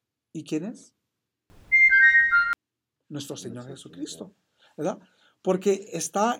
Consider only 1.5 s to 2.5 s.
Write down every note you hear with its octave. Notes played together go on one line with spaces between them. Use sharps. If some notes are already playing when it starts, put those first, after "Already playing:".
C7
G6
A#6
F6